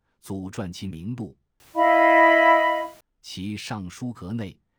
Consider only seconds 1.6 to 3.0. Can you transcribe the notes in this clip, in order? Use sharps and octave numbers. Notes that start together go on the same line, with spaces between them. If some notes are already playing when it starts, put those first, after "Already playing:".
E4 D#5 F5 B5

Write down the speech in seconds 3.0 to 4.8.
其上书阁内